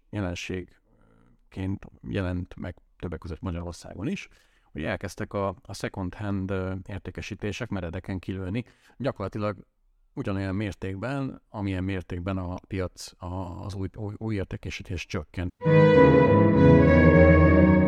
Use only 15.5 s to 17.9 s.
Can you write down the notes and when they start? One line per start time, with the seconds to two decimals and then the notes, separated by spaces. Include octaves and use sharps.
15.65 G#2 D#3 B4
15.95 D#2 C#3 E3
16.24 G#2 E3
16.54 E2 C#3 E3 B4
16.84 E2 D#3 C#5
17.13 E2 D#3 C#5
17.44 F#2 D#3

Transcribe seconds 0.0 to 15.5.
jelenségként jelent meg többek között Magyarországon is, hogy elkezdtek a, a second hand értékesítések meredeken kilőni. Gyakorlatilag ugyanolyan mértékben, amilyen mértékben a piac az új, új, új értékesítés csökkent.